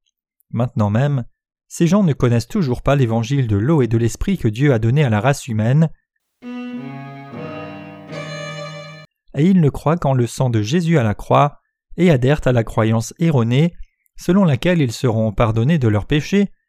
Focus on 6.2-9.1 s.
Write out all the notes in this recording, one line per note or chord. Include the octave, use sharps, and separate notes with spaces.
B3
C#3
G2 D#3
D#3 D5